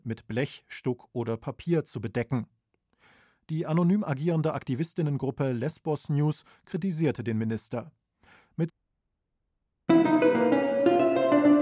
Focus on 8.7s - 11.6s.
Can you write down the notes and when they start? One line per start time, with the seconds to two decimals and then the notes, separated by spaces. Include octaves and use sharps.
9.90 E4
10.05 D#4
10.22 B4
10.35 A#3
10.52 C#4
10.86 F4
10.99 E5
11.16 C5
11.32 D4
11.45 D4